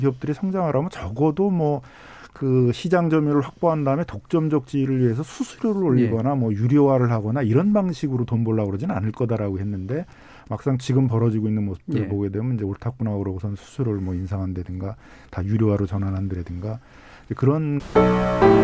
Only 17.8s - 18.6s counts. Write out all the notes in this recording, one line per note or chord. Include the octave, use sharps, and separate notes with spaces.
B1 A4
A2 G4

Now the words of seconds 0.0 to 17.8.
기업들이 성장하려면 적어도 뭐그 시장 점유율을 확보한 다음에 독점적 지위를 위해서 수수료를 올리거나 예. 뭐 유료화를 하거나 이런 방식으로 돈 벌려고 그러지는 않을 거다라고 했는데 막상 지금 벌어지고 있는 모습들을 예. 보게 되면 이제 옳다구나 그러고선 수수료를 뭐 인상한다든가 다 유료화로 전환한다든가 그런